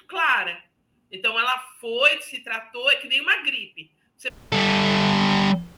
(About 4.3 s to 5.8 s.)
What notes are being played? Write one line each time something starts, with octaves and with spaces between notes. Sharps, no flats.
G3 A4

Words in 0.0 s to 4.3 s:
clara. Então ela foi, se tratou, é que nem uma gripe. Você